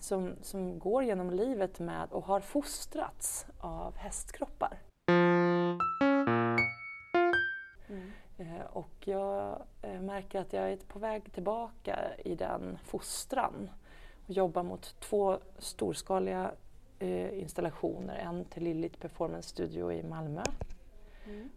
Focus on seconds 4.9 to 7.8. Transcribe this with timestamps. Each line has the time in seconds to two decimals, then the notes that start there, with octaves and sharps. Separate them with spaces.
5.08 F3
5.80 E6
6.01 C#4
6.27 A#2
6.58 C#7
7.14 F4
7.33 G6